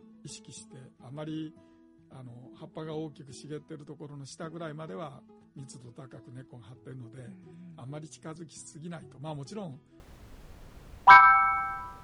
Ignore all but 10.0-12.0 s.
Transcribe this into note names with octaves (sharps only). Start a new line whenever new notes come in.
G5 B5 D6 E6 G6 C#7